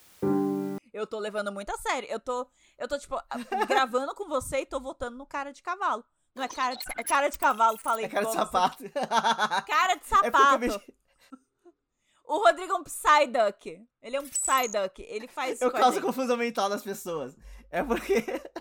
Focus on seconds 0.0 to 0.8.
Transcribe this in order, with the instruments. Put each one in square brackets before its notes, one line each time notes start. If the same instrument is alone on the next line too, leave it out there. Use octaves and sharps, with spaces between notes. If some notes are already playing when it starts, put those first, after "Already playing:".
[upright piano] D3 G3 D4 G4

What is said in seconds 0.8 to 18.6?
Eu tô levando muito a sério. Eu tô, eu tô tipo gravando com você e tô votando no cara de cavalo. Não é cara de, é cara de cavalo, falei. É cara de você. sapato. Cara de É sapato. vejo- O Rodrigo é um Psyduck. Ele é um Psyduck. Ele faz Eu causo confusão mental nas pessoas. É porque